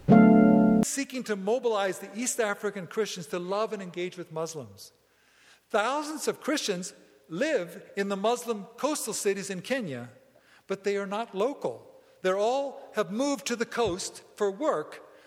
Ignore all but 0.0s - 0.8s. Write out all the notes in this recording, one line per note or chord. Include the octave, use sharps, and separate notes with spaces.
D3 F#3 A3 B3 A4 F5